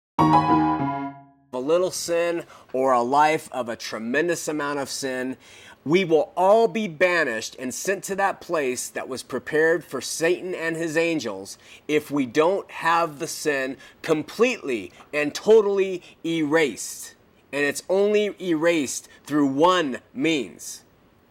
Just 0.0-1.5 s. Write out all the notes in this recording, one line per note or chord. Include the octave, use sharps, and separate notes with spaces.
D#2 D#3 A#5 C#6
G#5 B5
D#2 D#3
C#3